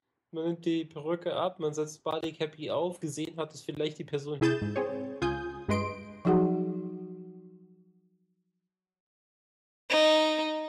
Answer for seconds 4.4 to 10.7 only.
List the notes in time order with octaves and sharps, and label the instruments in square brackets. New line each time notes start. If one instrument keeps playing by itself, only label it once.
[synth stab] C3 E4 G#4 G6 A6 E7
G#2
C4 G#4 C#5
C#2 F4 G#5 D#6 G6
G2 G#3 B4 D#5 C6 D7
[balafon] F3 F#3 D#4 F#4 G#4 F#5
[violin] D#4